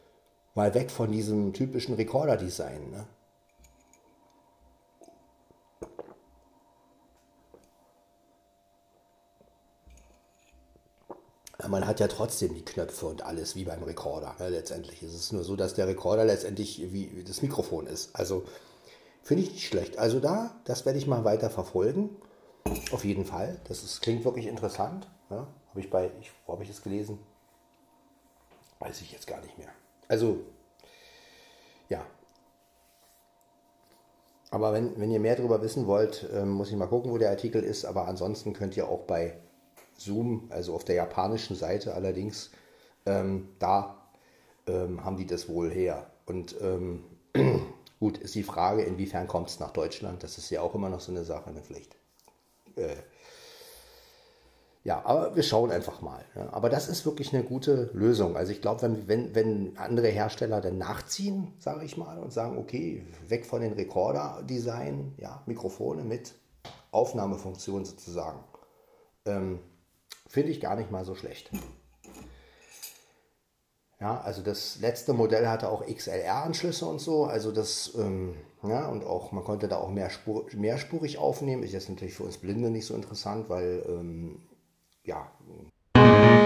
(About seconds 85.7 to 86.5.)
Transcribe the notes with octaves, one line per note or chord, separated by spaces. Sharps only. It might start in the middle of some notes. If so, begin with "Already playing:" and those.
B2 G#3
A#2
G#2
A#2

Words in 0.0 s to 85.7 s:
mal weg von diesem typischen Rekorder-Design. Ne? Man hat ja trotzdem die Knöpfe und alles wie beim Rekorder. Ne, letztendlich ist es nur so, dass der Rekorder letztendlich wie das Mikrofon ist. Also finde ich nicht schlecht. Also da, das werde ich mal weiter verfolgen. Auf jeden Fall. Das ist, klingt wirklich interessant. Ja, habe ich bei, ich, wo habe ich das gelesen? Weiß ich jetzt gar nicht mehr. Also, ja. Aber wenn, wenn ihr mehr darüber wissen wollt, ähm, muss ich mal gucken, wo der Artikel ist. Aber ansonsten könnt ihr auch bei Zoom, also auf der japanischen Seite allerdings, ähm, da ähm, haben die das wohl her. Und ähm, gut, ist die Frage, inwiefern kommt es nach Deutschland? Das ist ja auch immer noch so eine Sache. Ne? Vielleicht Äh, ja, aber wir schauen einfach mal. Ja. Aber das ist wirklich eine gute Lösung. Also ich glaube, wenn, wenn, wenn andere Hersteller dann nachziehen, sage ich mal, und sagen, okay, weg von den Recorder-Design, ja, Mikrofone mit Aufnahmefunktion sozusagen, ähm, finde ich gar nicht mal so schlecht. Ja, also das letzte Modell hatte auch XLR-Anschlüsse und so, also das, ähm, ja, und auch, man konnte da auch mehr Spur, mehrspurig aufnehmen. Ist jetzt natürlich für uns Blinde nicht so interessant, weil, ähm, ja,